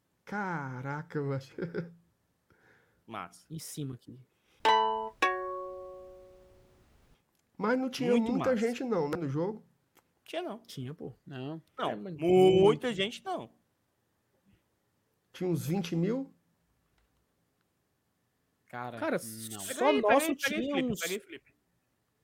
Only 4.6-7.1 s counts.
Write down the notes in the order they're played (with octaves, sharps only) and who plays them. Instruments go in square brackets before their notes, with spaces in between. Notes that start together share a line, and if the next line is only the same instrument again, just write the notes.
[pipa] A3 B5
F#4 C#5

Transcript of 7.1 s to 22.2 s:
Mas não tinha Muito muita massa. gente, não, né? No jogo. Tinha não. Tinha, pô. Não. Não, É, mas muita gente não. Tinha uns 20 mil. Cara, Cara, não. Só nosso tinha Felipe, uns- Pega aí, Felipe.